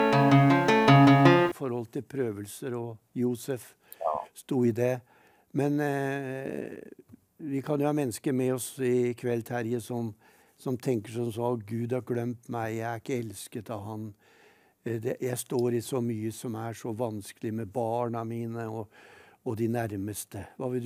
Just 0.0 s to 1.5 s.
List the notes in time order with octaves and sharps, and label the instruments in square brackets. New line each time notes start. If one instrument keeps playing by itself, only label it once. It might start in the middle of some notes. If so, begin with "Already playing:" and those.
Already playing: [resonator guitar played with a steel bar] A3 C#4
C#3
C#3
F3
A3
C#3
C#3
F3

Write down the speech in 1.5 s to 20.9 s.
forhold til prøvelser, og Josef ja. sto i det. Men eh, vi kan jo ha mennesker med oss i kveld, Terje, som, som tenker som så Gud har glemt meg, jeg er ikke elsket av Han. Eh, jeg står i så mye som er så vanskelig med barna mine og, og de nærmeste. Hva vil